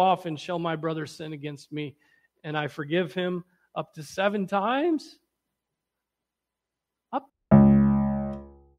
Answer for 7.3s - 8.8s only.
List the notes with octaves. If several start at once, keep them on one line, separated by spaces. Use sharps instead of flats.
C#2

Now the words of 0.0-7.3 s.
often shall my brother sin against me and I forgive him? Up to seven times? Up